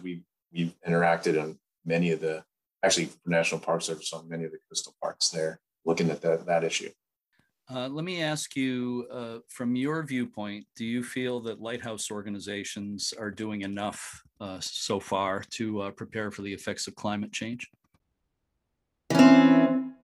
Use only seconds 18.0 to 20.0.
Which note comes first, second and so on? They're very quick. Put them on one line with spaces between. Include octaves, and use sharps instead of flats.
E3 C#4 C4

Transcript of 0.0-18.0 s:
We, we've interacted on many of the, actually, National Park Service on many of the coastal parks there, looking at that, that issue. Uh, let me ask you, uh, from your viewpoint, do you feel that lighthouse organizations are doing enough uh, so far to uh, prepare for the effects of climate change?